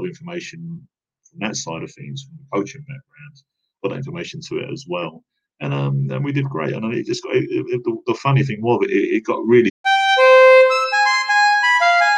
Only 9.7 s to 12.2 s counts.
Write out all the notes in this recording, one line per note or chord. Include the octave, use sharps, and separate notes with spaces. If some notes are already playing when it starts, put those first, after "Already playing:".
G5
C5
E6
G#5
C6
G#5
B5
F5
G#5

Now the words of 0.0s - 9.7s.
of information from that side of things, from the coaching background, put that information to it as well and um, and we did great. And it just got it, it, the, the, funny thing was it, it got really